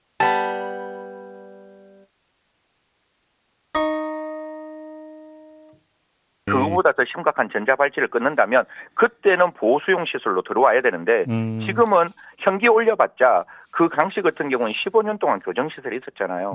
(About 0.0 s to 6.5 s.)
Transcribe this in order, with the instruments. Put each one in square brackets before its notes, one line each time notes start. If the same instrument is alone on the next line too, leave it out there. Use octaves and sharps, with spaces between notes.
[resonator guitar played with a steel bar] G3 B3 [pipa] A5
[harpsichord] D#4 C#6